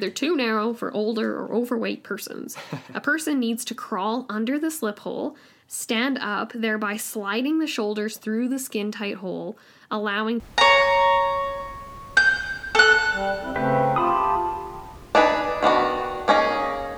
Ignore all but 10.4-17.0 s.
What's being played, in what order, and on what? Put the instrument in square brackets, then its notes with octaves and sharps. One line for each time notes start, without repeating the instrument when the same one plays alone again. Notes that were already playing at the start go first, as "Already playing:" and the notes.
[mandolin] C#5 A#5
G6
A4 F#6
[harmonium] G3
F2 C4 E4
[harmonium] C#3 A3 C4 [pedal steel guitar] G4 B4 E5
[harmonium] F4 G4 [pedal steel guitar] A5 B5 D#6
[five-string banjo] D4 D#4 G#4 B4
D#3 B3 D4 F#4
A#3 C#4 D#4 G#4